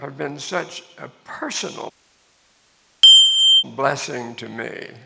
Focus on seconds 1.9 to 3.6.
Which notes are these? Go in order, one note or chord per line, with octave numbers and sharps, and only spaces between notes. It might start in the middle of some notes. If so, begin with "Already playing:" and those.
G7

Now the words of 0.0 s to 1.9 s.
have been such a personal